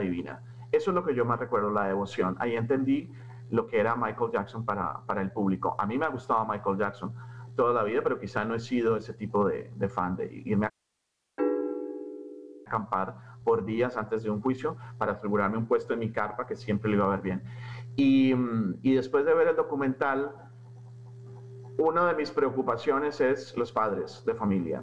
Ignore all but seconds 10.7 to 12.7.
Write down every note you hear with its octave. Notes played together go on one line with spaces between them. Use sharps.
D4 D#4 F4 F#4 G#4 B4